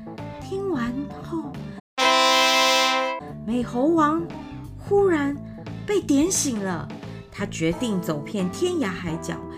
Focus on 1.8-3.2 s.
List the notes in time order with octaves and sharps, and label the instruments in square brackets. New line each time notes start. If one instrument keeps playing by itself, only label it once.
[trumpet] C4 [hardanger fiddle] E4 C5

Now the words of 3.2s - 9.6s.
美猴王忽然被点醒了。他决定走遍天涯海角，